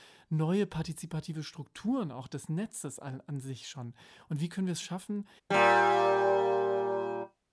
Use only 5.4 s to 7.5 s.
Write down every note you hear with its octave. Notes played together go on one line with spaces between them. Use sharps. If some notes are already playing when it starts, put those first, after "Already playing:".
A#2 G3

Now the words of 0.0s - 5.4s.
neue partizipative Strukturen auch des Netzes an, an sich schon? Und wie können wir es schaffen,